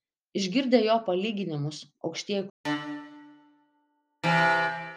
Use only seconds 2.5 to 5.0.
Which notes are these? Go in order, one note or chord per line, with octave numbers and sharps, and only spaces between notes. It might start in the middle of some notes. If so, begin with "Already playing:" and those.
D3
C3 E3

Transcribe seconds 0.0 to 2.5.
Išgirdę jo palyginimus, aukštieji